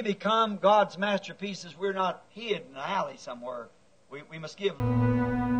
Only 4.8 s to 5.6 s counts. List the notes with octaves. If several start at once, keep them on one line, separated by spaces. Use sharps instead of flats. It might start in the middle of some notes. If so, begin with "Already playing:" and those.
Already playing: A#2 B3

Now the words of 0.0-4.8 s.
become God's masterpieces, we're not hid in an alley somewhere. We, we must give